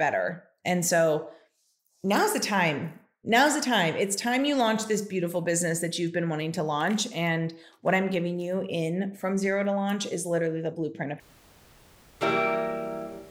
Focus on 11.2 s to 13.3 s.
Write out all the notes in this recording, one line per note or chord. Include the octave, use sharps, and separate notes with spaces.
E3 F#3 G3 A#3 E4 A#4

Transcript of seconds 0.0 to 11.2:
better. And so now's the time. Now's the time. It's time you launch this beautiful business that you've been wanting to launch. And what I'm giving you in From Zero to Launch is literally the blueprint of